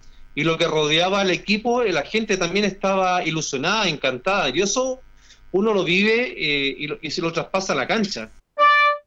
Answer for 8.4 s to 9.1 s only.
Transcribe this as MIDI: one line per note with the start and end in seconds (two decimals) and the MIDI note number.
8.59 8.87 74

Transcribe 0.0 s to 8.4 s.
Y lo que rodeaba al equipo, la gente también estaba ilusionada, encantada. Y eso uno lo vive eh, y, lo, y, se lo traspasa a la cancha.